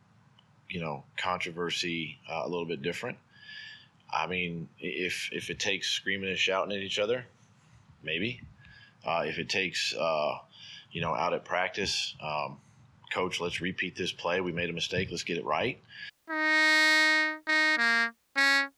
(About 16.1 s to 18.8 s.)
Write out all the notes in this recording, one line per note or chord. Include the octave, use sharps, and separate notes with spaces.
D#4
D#4
A#3
C#4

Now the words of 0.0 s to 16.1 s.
you know, controversy uh, a little bit different. I mean, if if it takes screaming and shouting at each other, maybe. Uh, if it takes, uh, you know, out at practice, um, coach, let's repeat this play. We made a mistake. Let's get it right.